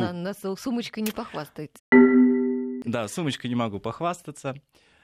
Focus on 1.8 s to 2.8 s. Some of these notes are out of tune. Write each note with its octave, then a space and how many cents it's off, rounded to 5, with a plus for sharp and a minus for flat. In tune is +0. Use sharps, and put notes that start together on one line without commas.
B3 +30 G4 +0